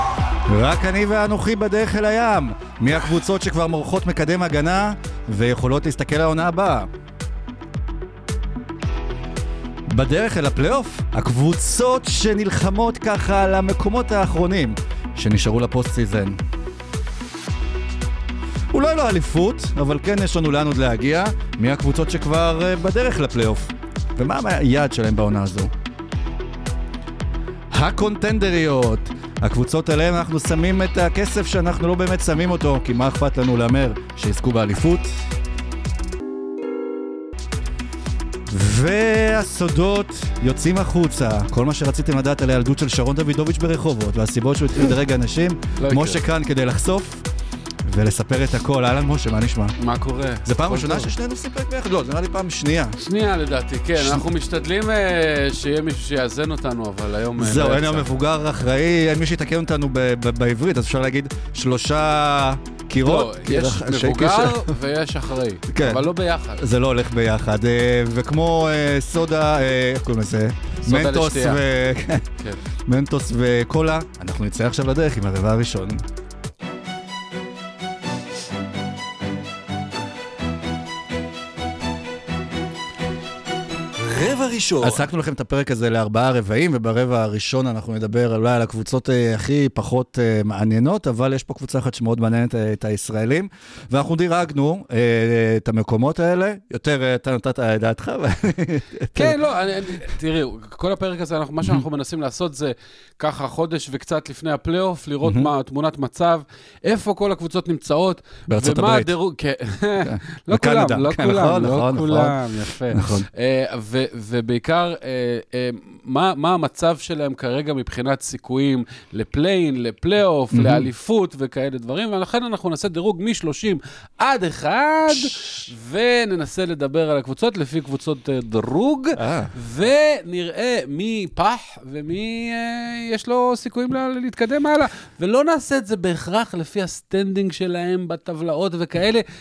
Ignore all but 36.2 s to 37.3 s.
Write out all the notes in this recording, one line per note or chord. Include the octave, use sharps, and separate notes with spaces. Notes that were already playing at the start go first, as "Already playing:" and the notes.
Already playing: C4 D#4 G4
A#4
C4 D#4 G4 B4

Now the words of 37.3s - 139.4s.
והסודות יוצאים החוצה, כל מה שרציתם לדעת על הילדות של שרון דוידוביץ' ברחובות והסיבות שהוא התחיל לדרג אנשים, לא. משה כאן כדי לחשוף ולספר את הכל. אהלן משה, מה נשמע? מה קורה? זה פעם ראשונה. ששנינו סיפק ביחד? לא, זה נראה לי פעם שנייה. שנייה לדעתי, כן, אנחנו משתדלים אה, שיהיה מישהו שיאזן אותנו, אבל היום... אה, זהו, לא אין. היום מבוגר אחראי, אין מי שיתקן אותנו בעברית, אז אפשר להגיד שלושה לא, קירות. יש קיר- ש- מבוגר קיר- ויש אחראי, כן. אבל לא ביחד. זה לא הולך ביחד, אה, וכמו סודה, איך קוראים לזה? מנטוס. ו... כן. מנטוס וקולה, אנחנו נצא עכשיו לדרך עם הרבע הראשון. רבע ראשון. עסקנו לכם את הפרק הזה לארבעה רבעים, וברבע הראשון אנחנו נדבר אולי על הקבוצות אה, הכי פחות אה, מעניינות, אבל יש פה קבוצה אחת שמאוד מעניינת אה, את הישראלים, ואנחנו דירגנו את המקומות האלה, יותר אתה נתת את דעתך, כן, לא, תראי, כל הפרק הזה, אנחנו- מה שאנחנו מנסים לעשות זה ככה חודש וקצת לפני הפלייאוף, לראות מה תמונת מצב, איפה כל הקבוצות נמצאות, בארצות ומה הברית. הדירוג, כן, לא כולם, לא כן, כולם, נכון, לא נכון, כולם, יפה. ובעיקר, אה, אה, מה מה המצב שלהם כרגע מבחינת סיכויים ל play-in, לפלייאוף, לאליפות וכאלה דברים, ולכן אנחנו נעשה דירוג מ-30 עד 1, וננסה לדבר על הקבוצות לפי קבוצות אה, דירוג, אה. ונראה מי פח ומי אה, יש לו סיכויים לה- להתקדם הלאה. ולא נעשה את זה בהכרח לפי ה standing שלהם בטבלאות וכאלה,